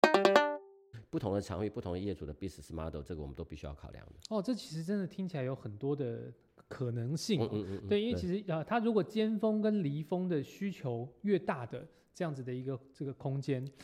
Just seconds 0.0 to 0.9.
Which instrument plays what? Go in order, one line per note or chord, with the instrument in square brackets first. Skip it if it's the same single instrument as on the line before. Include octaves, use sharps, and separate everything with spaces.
[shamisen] D#4
G3
G3
D4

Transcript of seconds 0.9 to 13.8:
不同的场域、不同的业主的 business model，这个我们都必须要考量的。哦，这其实真的听起来有很多的可能性、哦。嗯嗯嗯对，因为其实呃，它如果尖峰跟离峰的需求越大的这样子的一个这个空间，